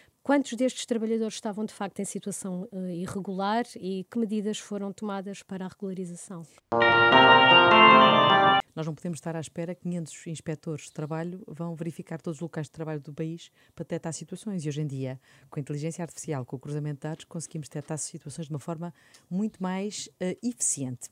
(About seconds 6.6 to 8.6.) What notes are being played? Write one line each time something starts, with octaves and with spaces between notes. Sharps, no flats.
A#2
A#4
A#2
C3 A#4
C3
A#4
F3
A3 C5
C3
D5
D#4
G3